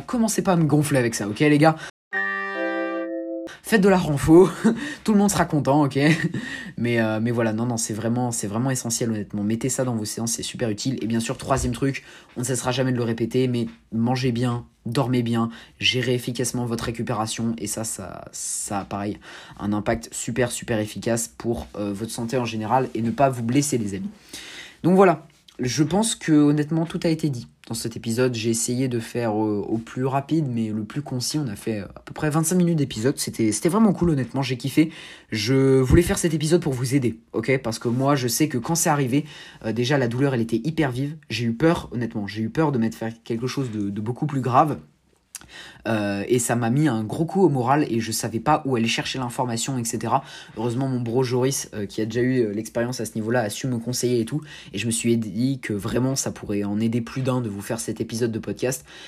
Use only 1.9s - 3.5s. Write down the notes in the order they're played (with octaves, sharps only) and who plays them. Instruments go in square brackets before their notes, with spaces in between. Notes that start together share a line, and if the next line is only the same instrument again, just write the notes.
[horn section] G3 G4 [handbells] A6 A#6
[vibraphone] E4 C5 E5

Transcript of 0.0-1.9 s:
Commencez pas à me gonfler avec ça, ok les gars?